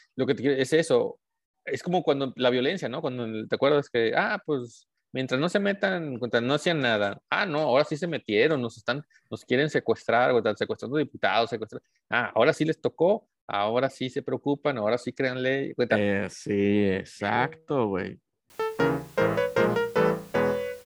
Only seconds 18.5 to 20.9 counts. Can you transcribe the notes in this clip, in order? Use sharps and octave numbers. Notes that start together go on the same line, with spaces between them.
A4
D#2 C#3 E3 A#4
A1 A2 E3 G#3 A#4 C5
B4 C#5
B1 A#2 F3 G#3 A#4 C5
A#4
A1 A2 E3 G3 A4 B4
E2 B2 G#3 B4 C#5